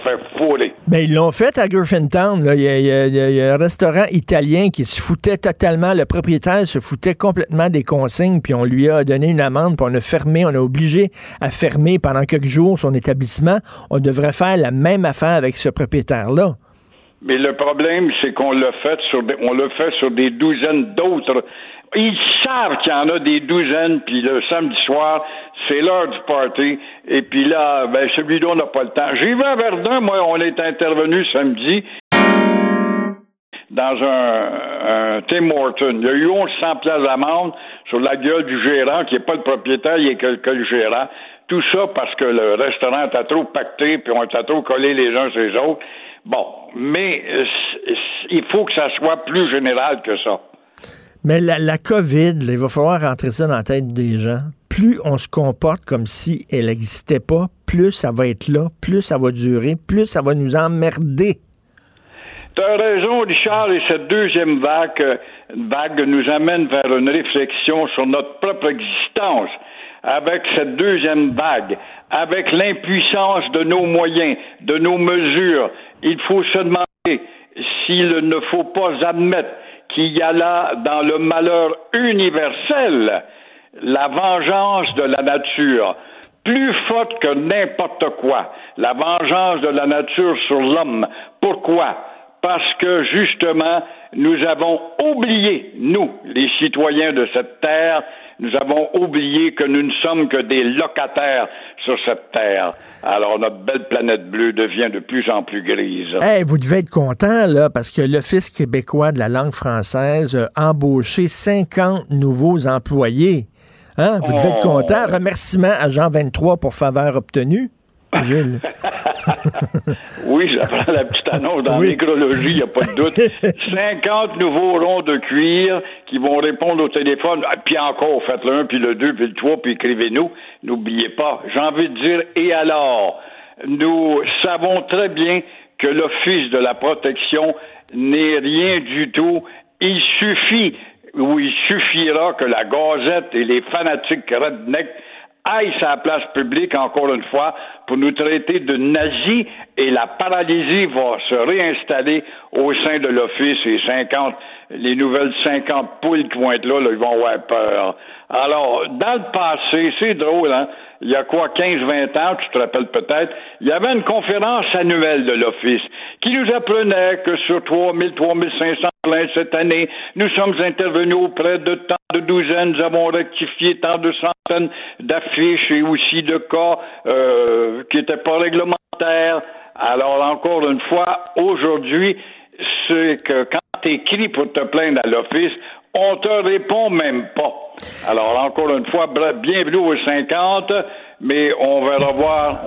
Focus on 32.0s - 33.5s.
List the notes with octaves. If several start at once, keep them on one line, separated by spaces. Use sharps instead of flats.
G3 G#3 A#3 C#4 F4